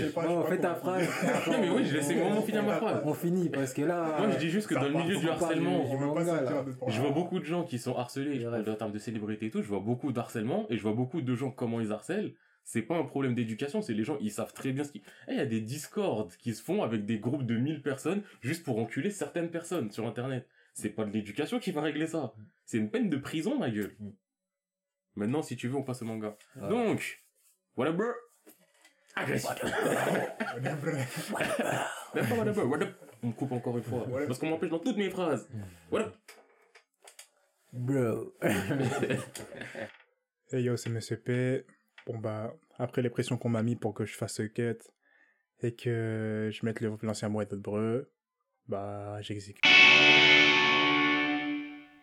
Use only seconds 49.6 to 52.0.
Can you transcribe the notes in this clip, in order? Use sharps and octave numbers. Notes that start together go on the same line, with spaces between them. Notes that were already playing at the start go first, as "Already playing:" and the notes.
D4 F#4